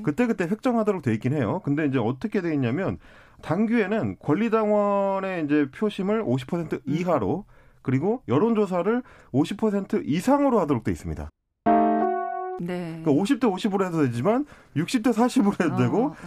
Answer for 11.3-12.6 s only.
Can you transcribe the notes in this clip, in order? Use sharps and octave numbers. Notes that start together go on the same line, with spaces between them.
A3 D#4 G4 F5
F#4 F#5